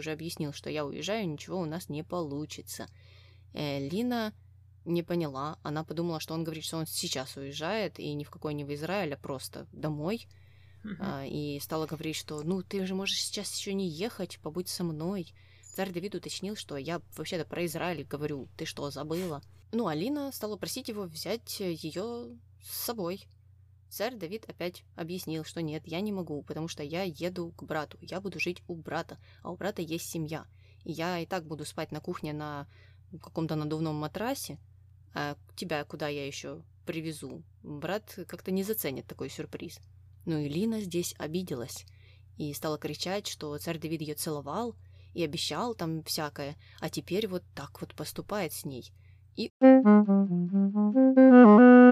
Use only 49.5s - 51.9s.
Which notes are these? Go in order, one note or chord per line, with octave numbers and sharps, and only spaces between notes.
C4
G#3
G3
F3
G3
G#3
C4
C4
B3
G#3
B3